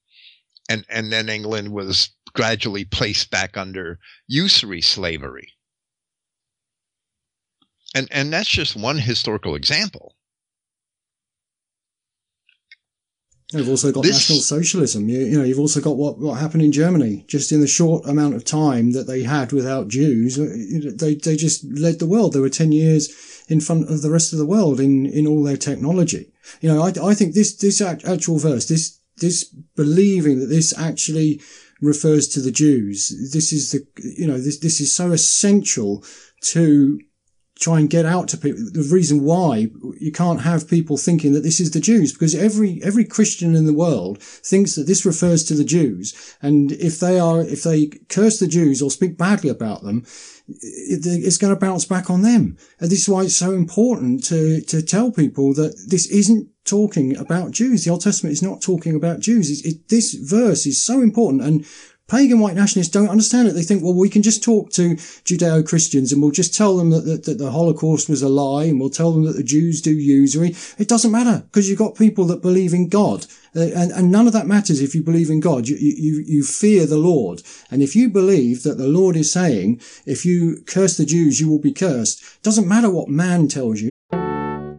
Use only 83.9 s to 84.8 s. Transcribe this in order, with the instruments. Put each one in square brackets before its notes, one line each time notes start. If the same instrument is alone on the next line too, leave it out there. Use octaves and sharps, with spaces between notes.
[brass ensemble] D2 [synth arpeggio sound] F3 [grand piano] F#4 [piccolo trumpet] A4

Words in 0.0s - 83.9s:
And, and then England was gradually placed back under usury slavery. And, and that's just one historical example. You've also got this, National Socialism. You, you, know, you've also got what, what happened in Germany. Just in the short amount of time that they had without Jews, uh, they, they just led the world. They were 10 years in front of the rest of the world in, in all their technology. You know, I, I think this, this actual verse, this, this believing that this actually refers to the Jews, this is the, you know, this, this is so essential to try and get out to people. The reason why you can't have people thinking that this is the Jews, because every, every Christian in the world thinks that this refers to the Jews. And if they are, if they curse the Jews or speak badly about them, it, it's going to bounce back on them. And this is why it's so important to, to tell people that this isn't talking about Jews. The Old Testament is not talking about Jews. It, this verse is so important. And pagan white nationalists don't understand it. They think, well, we can just talk to Judeo-Christians and we'll just tell them that, that, that, the Holocaust was a lie and we'll tell them that the Jews do usury. It doesn't matter because you've got people that believe in God. Uh, and, and none of that matters if you believe in God. You, you, you fear the Lord. And if you believe that the Lord is saying, if you curse the Jews, you will be cursed, it doesn't matter what man tells you.